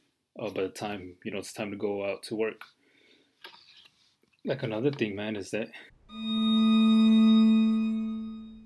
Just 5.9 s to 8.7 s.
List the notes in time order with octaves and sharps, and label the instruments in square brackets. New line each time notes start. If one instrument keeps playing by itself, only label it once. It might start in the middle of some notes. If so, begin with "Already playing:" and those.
[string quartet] A3 D#6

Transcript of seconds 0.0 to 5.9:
Uh, by the time you know it's time to go out to work. Like another thing, man, is that